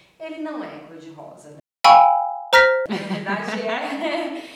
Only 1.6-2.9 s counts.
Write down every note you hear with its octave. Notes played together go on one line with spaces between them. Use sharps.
F5 G5 G#5 B5 C#6 E6
C5 A#5 F6 A#6 B6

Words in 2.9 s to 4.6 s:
Na verdade, é.